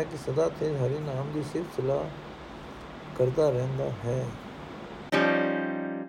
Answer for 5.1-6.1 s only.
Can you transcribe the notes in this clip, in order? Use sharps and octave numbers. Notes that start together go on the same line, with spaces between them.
F3 G3 C#4 D#4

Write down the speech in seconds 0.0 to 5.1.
ਕਿ ਸਦਾ ਫਿਰ ਹਰੀ ਨਾਮ ਦੀ ਸਿਫਤ ਸਲਾਹ ਕਰਦਾ ਰਹਿੰਦਾ ਹੈ।